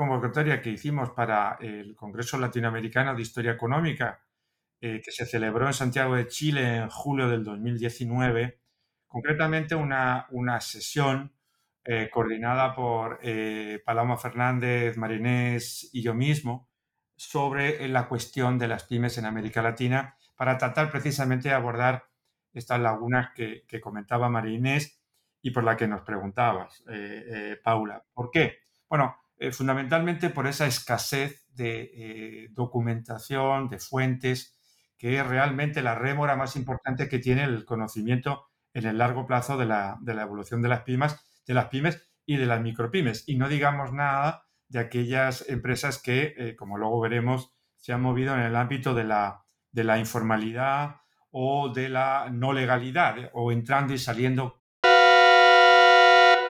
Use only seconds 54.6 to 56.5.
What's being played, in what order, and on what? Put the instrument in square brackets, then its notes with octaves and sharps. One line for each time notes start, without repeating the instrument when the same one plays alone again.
[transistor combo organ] F#4 B4 F5